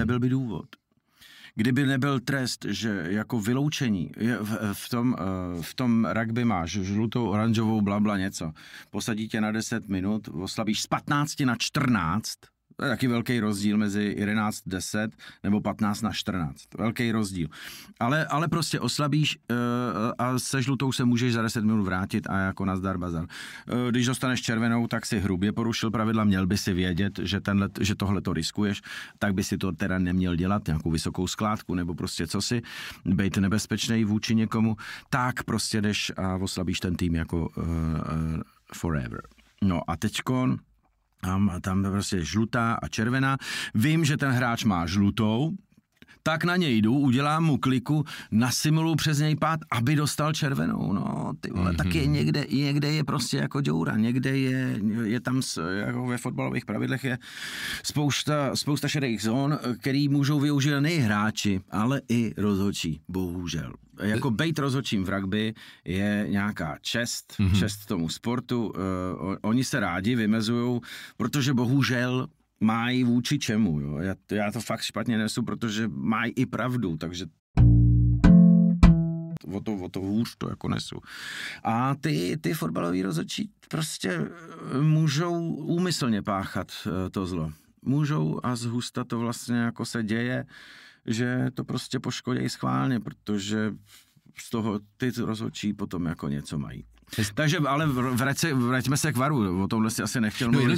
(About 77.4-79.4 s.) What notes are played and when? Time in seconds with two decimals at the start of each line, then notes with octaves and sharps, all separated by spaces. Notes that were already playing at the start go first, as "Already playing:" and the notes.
77.57 A#1
78.24 F3 A3
78.83 E3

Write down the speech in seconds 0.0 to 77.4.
nebyl by důvod. Kdyby nebyl trest, že jako vyloučení, v, v, tom, eh, v tom rugby máš žlutou, oranžovou, blabla něco, posadí tě na 10 minut, oslabíš z 15 na 14, to je taky velký rozdíl mezi 11, 10 nebo 15 na 14. Velký rozdíl. Ale, ale prostě oslabíš uh, a se žlutou se můžeš za 10 minut vrátit a jako nazdar bazar. Uh, když dostaneš červenou, tak si hrubě porušil pravidla, měl by si vědět, že, tenhle, že tohle to riskuješ, tak by si to teda neměl dělat, nějakou vysokou skládku nebo prostě co si, být nebezpečný vůči někomu, tak prostě jdeš a oslabíš ten tým jako uh, uh, forever. No a teďkon tam, tam prostě žlutá a červená. Vím, že ten hráč má žlutou, tak na něj jdu, udělám mu kliku, nasimuluju přes něj pát, aby dostal červenou. No, ty vole, mm-hmm. tak je někde, někde je prostě jako děura, někde je, je tam, jako ve fotbalových pravidlech je spousta, spousta šedých zón, který můžou využít nejen hráči, ale i rozhodčí, bohužel. Jako bejt rozhodčím v rugby je nějaká čest, mm-hmm. čest tomu sportu. Uh, oni se rádi vymezují, protože bohužel mají vůči čemu. Jo? Já, já to fakt špatně nesu, protože mají i pravdu, takže